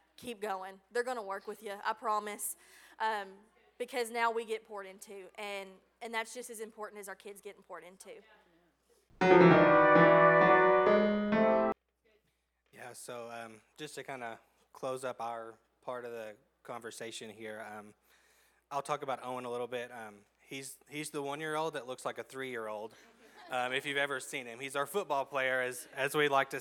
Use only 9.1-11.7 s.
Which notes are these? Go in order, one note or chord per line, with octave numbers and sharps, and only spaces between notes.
F#3
F3
E3
D#3 F#4 B4 D5
E3
F#3
G#3
A3 C4 E4 G4 C5 E5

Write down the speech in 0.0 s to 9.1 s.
keep going. They're going to work with you, I promise. Um, because now we get poured into, and, and that's just as important as our kids getting poured into.